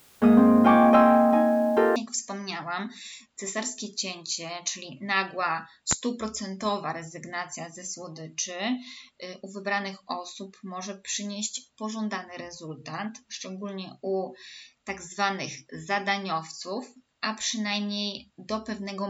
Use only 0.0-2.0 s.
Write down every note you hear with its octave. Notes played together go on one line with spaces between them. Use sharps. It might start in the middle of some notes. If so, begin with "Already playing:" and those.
G#2 A#3 D#6
C4
F4 D#5 G5 G#5 C#6 D6
D#5 G5 G#5 C6 E6
D#4 G#5
F4 G4 A4 A#4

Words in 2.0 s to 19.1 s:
jak wspomniałam, cesarskie cięcie, czyli nagła, stuprocentowa rezygnacja ze słodyczy y, u wybranych osób może przynieść pożądany rezultat, szczególnie u tak zwanych zadaniowców, a przynajmniej do pewnego